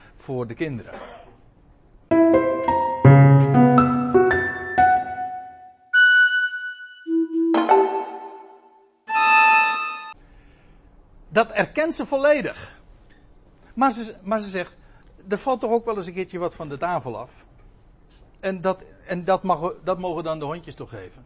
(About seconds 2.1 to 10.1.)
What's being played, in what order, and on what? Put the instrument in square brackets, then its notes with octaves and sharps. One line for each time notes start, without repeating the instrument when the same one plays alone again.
[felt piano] E4
C5
A#5
C#3
B3
E6
F#4
A6
F#5
[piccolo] F#6
[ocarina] E4
E4
[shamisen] A#3 C#4 F4
[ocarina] G4 [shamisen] F#5 A5
[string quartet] A5 D#6 E6